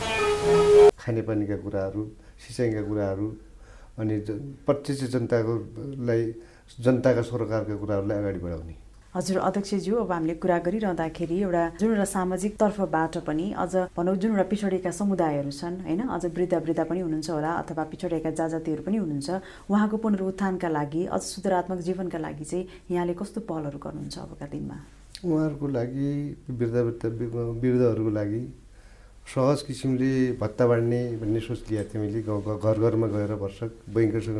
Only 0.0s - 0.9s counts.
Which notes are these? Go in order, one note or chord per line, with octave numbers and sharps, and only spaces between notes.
A3
G#4
E2
G#4
F2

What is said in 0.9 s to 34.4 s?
खानेपानीका कुराहरू सिँचाइका कुराहरू अनि प्रत्यक्ष जनताकोलाई जनताका सरकारका कुराहरूलाई अगाडि बढाउने। हजुर अध्यक्षज्यू अब हामीले कुरा गरिरहँदाखेरि एउटा जुन एउटा सामाजिक तर्फबाट पनि अझ भनौँ जुन एउटा पिछडिएका समुदायहरू छन् होइन अझ वृद्ध वृद्ध पनि हुनुहुन्छ होला अथवा पिछडिएका जाजातिहरू पनि हुनुहुन्छ उहाँको पुनरुत्थानका लागि अझ सुधारात्मक जीवनका लागि चाहिँ यहाँले कस्तो पहलहरू गर्नुहुन्छ अबका दिनमा? उहाँहरूको लागि वृद्ध वृद्ध वृद्धहरूको लागि सहज किसिमले भत्ता बाँड्ने भन्ने सोच लिएको थिएँ मैले। गाउँ घर घरमा गएर वर्षक बैङ्करसँग